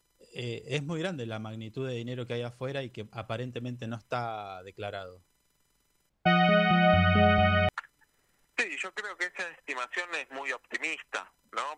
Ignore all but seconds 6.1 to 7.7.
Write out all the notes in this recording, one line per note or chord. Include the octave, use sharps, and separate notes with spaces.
F3 D#5 F#5
G#3
F3
F#2
G#3
F#2